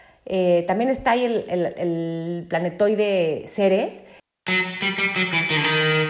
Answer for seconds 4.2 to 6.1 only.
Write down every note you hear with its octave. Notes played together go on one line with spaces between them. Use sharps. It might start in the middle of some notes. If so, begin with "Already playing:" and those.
F#3
G3
G3
F#3
E3
D#3
D3
D#3